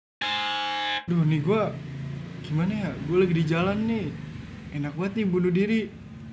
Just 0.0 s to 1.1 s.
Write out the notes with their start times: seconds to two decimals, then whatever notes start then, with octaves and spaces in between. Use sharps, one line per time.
0.22 C5 G#5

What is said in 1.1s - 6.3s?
Duh nih gue gimana ya? Gue lagi di jalan nih, enak banget nih bunuh diri.